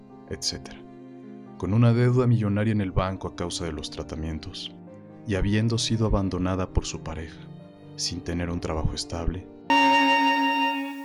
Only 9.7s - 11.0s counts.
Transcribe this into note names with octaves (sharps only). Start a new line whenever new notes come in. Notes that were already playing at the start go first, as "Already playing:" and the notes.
Already playing: C#4 A#5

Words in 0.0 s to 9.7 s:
etc. Con una deuda millonaria en el banco a causa de los tratamientos, y habiendo sido abandonada por su pareja, sin tener un trabajo estable,